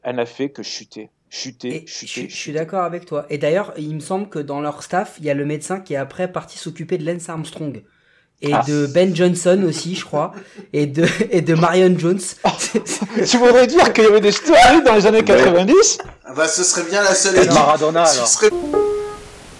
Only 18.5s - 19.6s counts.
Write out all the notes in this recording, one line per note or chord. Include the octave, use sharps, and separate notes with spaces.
F4
D4
G#4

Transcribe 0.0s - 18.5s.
elle n'a fait que chuter, chuter, Et je, chuter. je suis chuter. d'accord avec toi. Et d'ailleurs, il me semble que dans leur staff, il y a le médecin qui est après parti s'occuper de Lance Armstrong. Et Ah. de Ben Johnson aussi, je crois. Et de, et de Marion Jones. tu voudrais dire qu'il y avait des stories dans les années 90 Ah Bah ce serait bien la seule équipe. Maradona Ce alors. serait